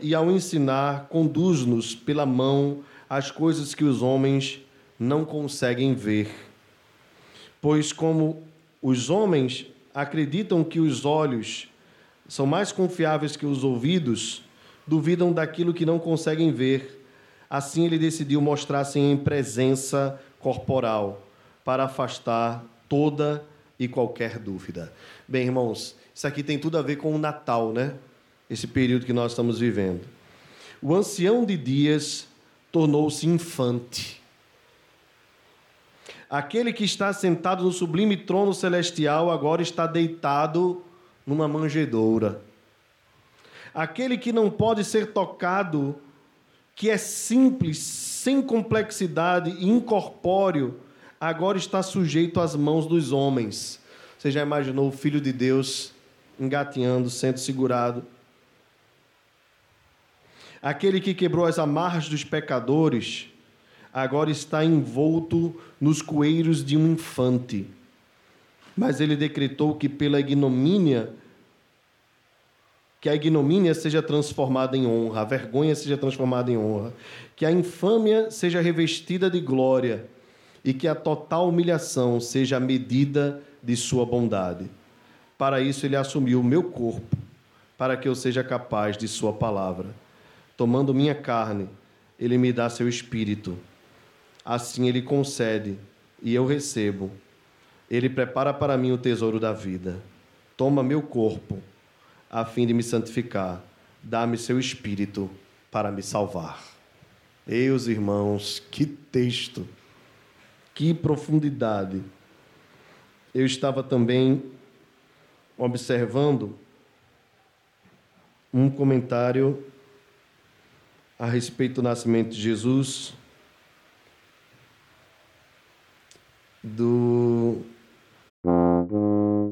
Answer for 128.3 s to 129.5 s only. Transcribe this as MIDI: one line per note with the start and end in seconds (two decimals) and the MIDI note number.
128.45 128.80 41
128.91 129.48 44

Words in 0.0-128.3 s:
e, ao ensinar, conduz-nos pela mão às coisas que os homens não conseguem ver. Pois, como os homens acreditam que os olhos são mais confiáveis que os ouvidos, duvidam daquilo que não conseguem ver. Assim, ele decidiu mostrar-se em presença corporal, para afastar toda e qualquer dúvida. Bem, irmãos, isso aqui tem tudo a ver com o Natal, né? Esse período que nós estamos vivendo. O ancião de dias tornou-se infante. Aquele que está sentado no sublime trono celestial agora está deitado numa manjedoura. Aquele que não pode ser tocado, que é simples, sem complexidade e incorpóreo, agora está sujeito às mãos dos homens. Você já imaginou o Filho de Deus engatinhando, sendo segurado? Aquele que quebrou as amarras dos pecadores, agora está envolto nos coeiros de um infante. Mas ele decretou que pela ignomínia que a ignomínia seja transformada em honra, a vergonha seja transformada em honra, que a infâmia seja revestida de glória e que a total humilhação seja a medida de sua bondade. Para isso ele assumiu o meu corpo, para que eu seja capaz de sua palavra. Tomando minha carne, ele me dá seu espírito. Assim ele concede e eu recebo. Ele prepara para mim o tesouro da vida. Toma meu corpo a fim de me santificar. Dá-me seu espírito para me salvar. Meus irmãos, que texto, que profundidade. Eu estava também observando um comentário a respeito do nascimento de Jesus do,